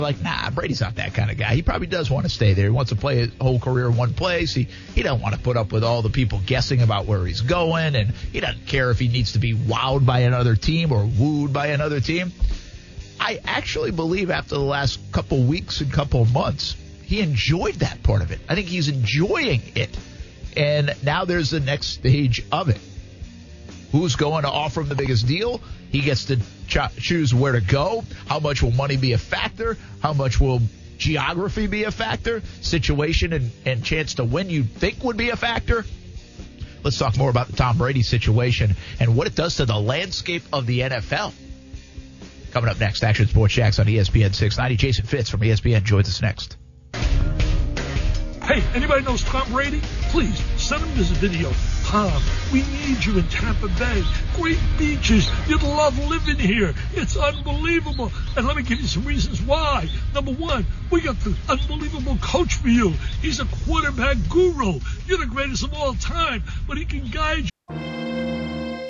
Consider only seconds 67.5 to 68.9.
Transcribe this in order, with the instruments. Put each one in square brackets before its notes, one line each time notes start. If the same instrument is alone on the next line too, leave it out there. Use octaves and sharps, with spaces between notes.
[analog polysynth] D#2 D#3 E3 [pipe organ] A#3 F4 [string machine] C5 C6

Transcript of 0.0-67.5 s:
like, nah, Brady's not that kind of guy. He probably does want to stay there. He wants to play his whole career in one place. He he don't want to put up with all the people guessing about where he's going, and he doesn't care if he needs to be wowed by another team or wooed by another team. I actually believe after the last couple weeks and couple months, he enjoyed that part of it. I think he's enjoying it. And now there's the next stage of it. Who's going to offer him the biggest deal? He gets to ch- choose where to go. How much will money be a factor? How much will geography be a factor? Situation and, and chance to win you think would be a factor? Let's talk more about the Tom Brady situation and what it does to the landscape of the NFL. Coming up next, Action Sports Jax on ESPN 690. Jason Fitz from ESPN joins us next. Hey, anybody knows Tom Brady? Please send him this video. Tom, we need you in Tampa Bay. Great beaches. You'd love living here. It's unbelievable. And let me give you some reasons why. Number one, we got the unbelievable coach for you. He's a quarterback guru. You're the greatest of all time, but he can guide